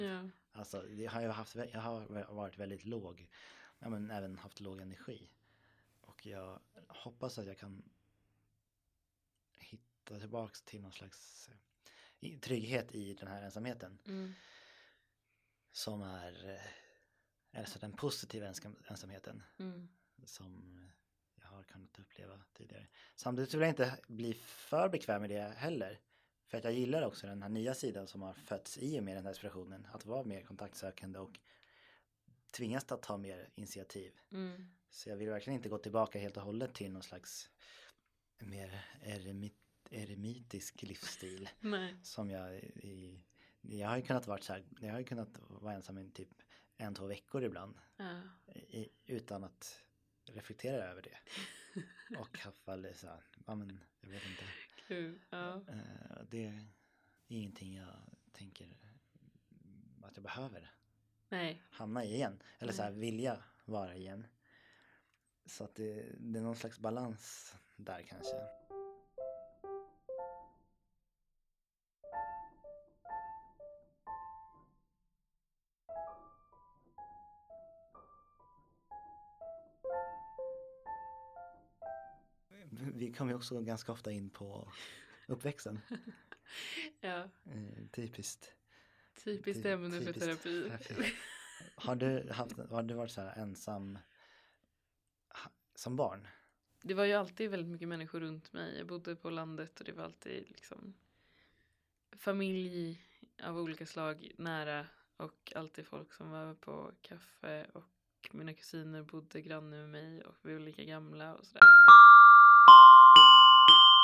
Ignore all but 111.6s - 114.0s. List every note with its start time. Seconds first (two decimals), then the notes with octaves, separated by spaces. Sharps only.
111.62 F6
111.88 D6
112.68 C6
113.16 F#7
113.68 G7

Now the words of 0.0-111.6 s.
Ja. Alltså, jag har, haft, jag har varit väldigt låg. Ja, men även haft låg energi. Och jag hoppas att jag kan hitta tillbaks till någon slags eh, trygghet i den här ensamheten. Mm. Som är, eh, alltså den positiva ensamheten. Mm. som jag har kunnat uppleva tidigare. Samtidigt vill jag inte bli för bekväm med det heller. För att jag gillar också den här nya sidan som har fötts i och med den här inspirationen. Att vara mer kontaktsökande och tvingas att ta mer initiativ. Mm. Så jag vill verkligen inte gå tillbaka helt och hållet till någon slags mer eremit, eremitisk livsstil. Nej. Som jag i, jag har ju kunnat vara så här, jag har ju kunnat vara ensam i typ en, två veckor ibland Ja. i, utan att reflektera över det. Och väldigt så här, ja men jag vet inte. Kul. Ja. Eh, Det är ingenting jag tänker att jag behöver Nej. hamna i igen. Eller så här vilja vara igen. Så att det, det är någon slags balans där kanske. Vi kommer ju också ganska ofta in på uppväxten. Ja. Eh, typiskt. Typiskt Ty- ämne för typiskt terapi. terapi. Har du, haft, har du varit så här ensam som barn? Det var ju alltid väldigt mycket människor runt mig. Jag bodde på landet och det var alltid liksom familj av olika slag nära och alltid folk som var på kaffe och mina kusiner bodde granne med mig och vi var lika gamla och sådär.